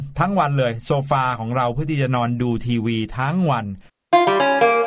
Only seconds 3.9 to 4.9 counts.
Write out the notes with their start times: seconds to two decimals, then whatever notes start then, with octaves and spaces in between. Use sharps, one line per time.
4.13 F4
4.27 G3
4.40 C#4
4.61 A#3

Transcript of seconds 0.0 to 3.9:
ทั้งวันเลย โซฟาของเราเพื่อที่จะนอนดูทีวีทั้งวัน